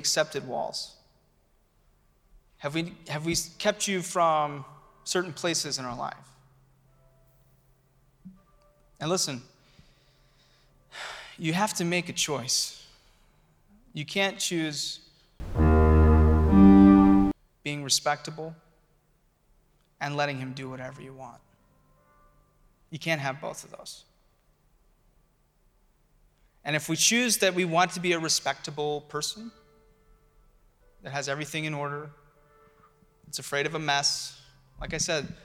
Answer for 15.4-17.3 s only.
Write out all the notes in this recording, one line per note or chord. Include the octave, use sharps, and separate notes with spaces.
D#2
G3 D4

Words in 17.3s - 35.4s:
being respectable and letting him do whatever you want. You can't have both of those. And if we choose that we want to be a respectable person that has everything in order, it's afraid of a mess, like I said,